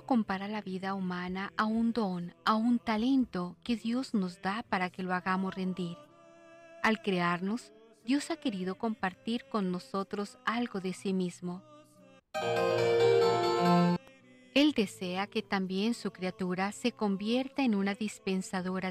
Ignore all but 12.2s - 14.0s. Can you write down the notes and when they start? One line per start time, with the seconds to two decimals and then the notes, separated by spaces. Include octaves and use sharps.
12.35 D#5 G5
12.42 A#2
12.56 C5 D#5
12.71 A#2
12.78 A#4 D5
13.00 A#2 G4 A#4
13.21 F4 A4
13.29 A#2
13.43 F4 A4
13.58 F3
13.65 A4 C5